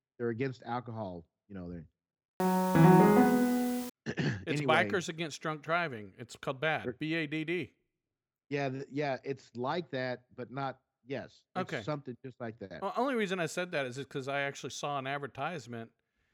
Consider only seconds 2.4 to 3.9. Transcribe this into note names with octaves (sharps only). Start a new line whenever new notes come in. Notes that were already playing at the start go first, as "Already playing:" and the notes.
Already playing: F#3
E3
F#3
G#3
B3